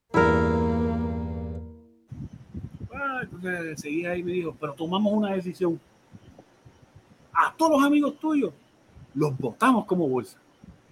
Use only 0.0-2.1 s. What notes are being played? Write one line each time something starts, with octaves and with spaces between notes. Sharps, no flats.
E2 G2 A#3 E4 A#4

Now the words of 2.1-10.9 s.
Ah, Entonces seguía ahí y me dijo, pero tomamos una decisión. A todos los amigos tuyos los votamos como bolsa.